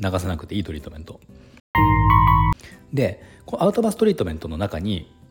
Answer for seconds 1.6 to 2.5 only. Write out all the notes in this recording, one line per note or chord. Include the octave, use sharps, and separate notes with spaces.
A1 G2 D#3 A#5 C6
B5 C#6
B5 C#6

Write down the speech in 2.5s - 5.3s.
でこのアウトバストリートメントの中に